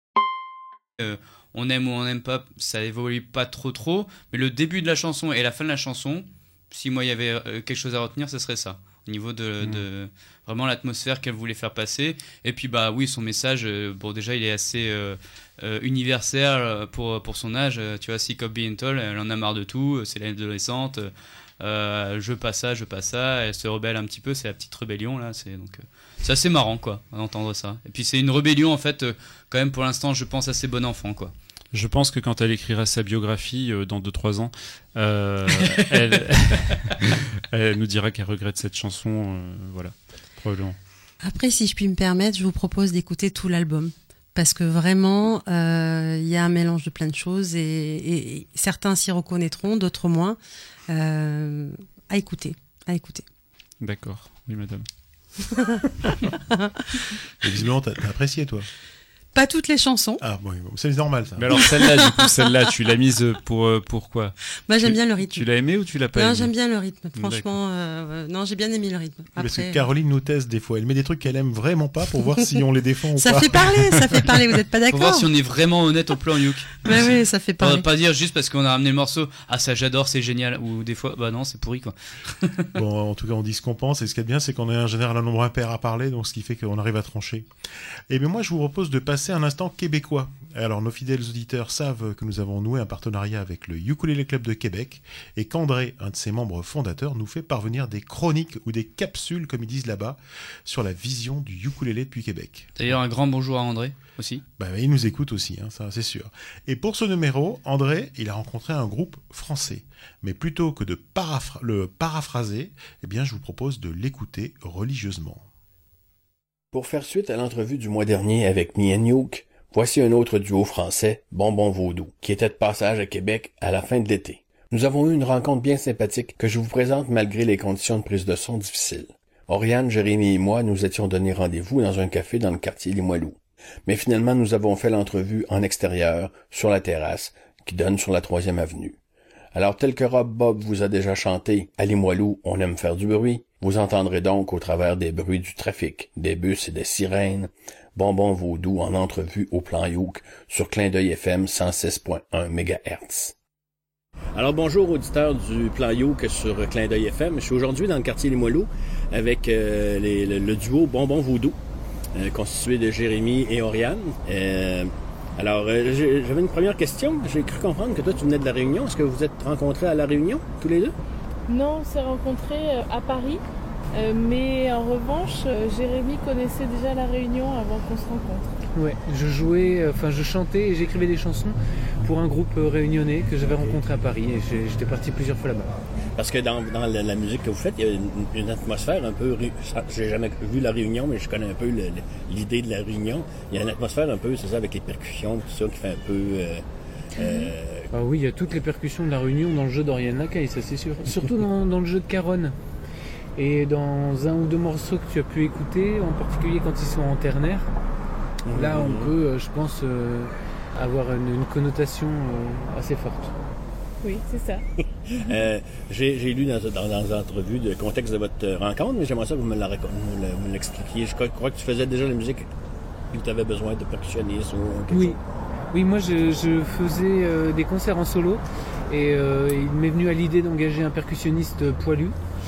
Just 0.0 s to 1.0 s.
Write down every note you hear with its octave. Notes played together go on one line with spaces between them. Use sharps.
C6